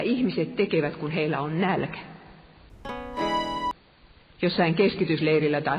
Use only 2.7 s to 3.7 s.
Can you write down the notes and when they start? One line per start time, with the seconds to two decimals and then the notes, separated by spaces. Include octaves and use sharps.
2.85 B3 C#4
3.17 D3 E3 G#3 B5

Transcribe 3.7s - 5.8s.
Jossain keskitysleirillä tai